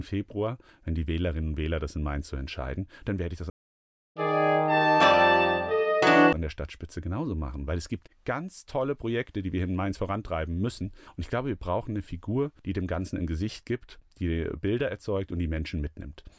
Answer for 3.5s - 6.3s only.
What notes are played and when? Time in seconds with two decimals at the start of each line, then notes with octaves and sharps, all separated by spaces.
4.18 D#3 G#4 D5
4.68 D#4 G4 A5
5.00 F2 F3 G3 D5
5.69 A4 D#5
6.02 E3 F#3 D4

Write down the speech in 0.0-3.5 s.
Februar, wenn die Wählerinnen und Wähler das in Mainz so entscheiden, dann werde ich das